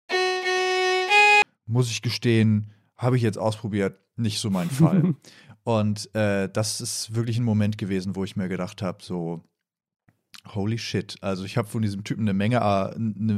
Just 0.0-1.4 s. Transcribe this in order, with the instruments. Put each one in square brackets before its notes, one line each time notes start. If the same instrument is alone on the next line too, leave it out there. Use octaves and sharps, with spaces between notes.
[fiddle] F#4
F#4
G#4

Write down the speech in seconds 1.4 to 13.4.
muss ich gestehen, habe ich jetzt ausprobiert, nicht so mein Fall. und äh, das ist wirklich ein Moment gewesen, wo ich mir gedacht habe, so, holy shit. Also ich habe von diesem Typen eine Menge, eine,